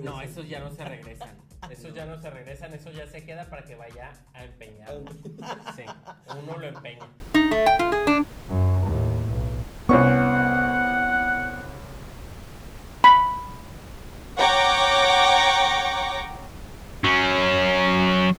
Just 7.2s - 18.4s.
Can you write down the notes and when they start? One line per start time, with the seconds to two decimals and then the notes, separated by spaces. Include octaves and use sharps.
7.34 D#4
7.51 A3
7.66 G5
7.79 F4
7.92 G#4
8.07 D4
8.49 F#2
8.86 D#2 A2
9.30 B1
9.89 C2 B3 C#4 F#5 C#6
13.04 B5
14.37 C#5 F#5 G5 A#5 C#6 D6
17.04 F#3 C#4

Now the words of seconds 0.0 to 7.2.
No, esos ya no se regresan. Esos ya no se regresan, eso ya se queda para que vaya a empeñar. Sí, uno lo empeña.